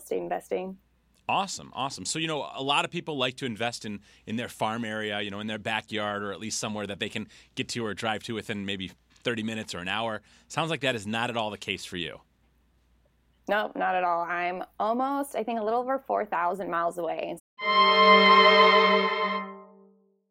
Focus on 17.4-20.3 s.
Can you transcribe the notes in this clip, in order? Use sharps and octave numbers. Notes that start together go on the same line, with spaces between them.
G3 A4 D#5 C6